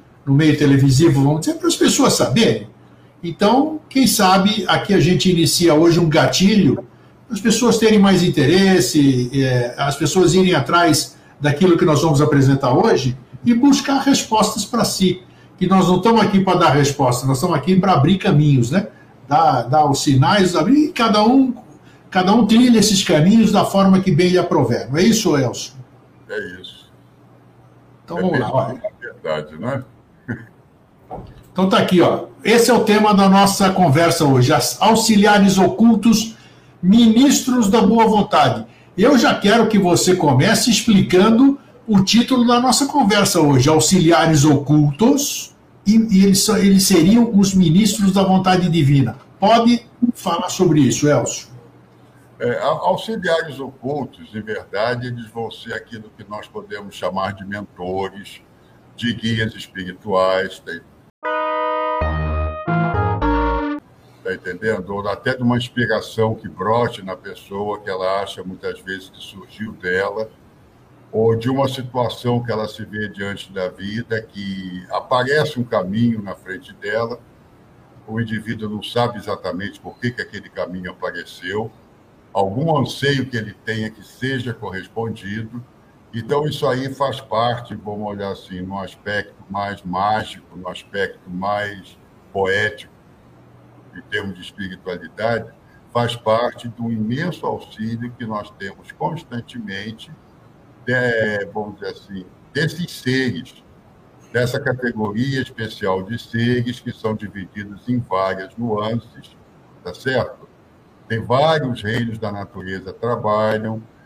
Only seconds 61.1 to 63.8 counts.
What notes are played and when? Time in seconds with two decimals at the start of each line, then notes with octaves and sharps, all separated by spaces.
61.25 D#4 B4
62.01 D#2 D#5
62.68 A2 E3 F4
62.94 F2 G#2 G#4 A#4
63.22 A1 D4 A#4 C#5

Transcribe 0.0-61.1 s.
no meio televisivo, vamos dizer, para as pessoas saberem. Então, quem sabe aqui a gente inicia hoje um gatilho, as pessoas terem mais interesse, é, as pessoas irem atrás daquilo que nós vamos apresentar hoje e buscar respostas para si. Que nós não estamos aqui para dar resposta, nós estamos aqui para abrir caminhos, né? Dar, dar os sinais, abrir, e cada um, cada um trilha esses caminhos da forma que bem lhe aprover. Não é isso, Elcio? É isso. Então é vamos lá. Olha. É verdade, né? Então tá aqui, ó. Esse é o tema da nossa conversa hoje. Auxiliares ocultos, ministros da boa vontade. Eu já quero que você comece explicando o título da nossa conversa hoje: Auxiliares ocultos, e, eles, eles seriam os ministros da vontade divina. Pode falar sobre isso, Elcio. É, auxiliares ocultos, de verdade, eles vão ser aquilo que nós podemos chamar de mentores, de guias espirituais,